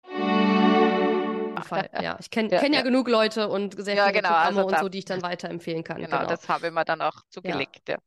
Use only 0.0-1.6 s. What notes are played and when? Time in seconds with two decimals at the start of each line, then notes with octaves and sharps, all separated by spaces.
0.12 G3 A3 D4 F#4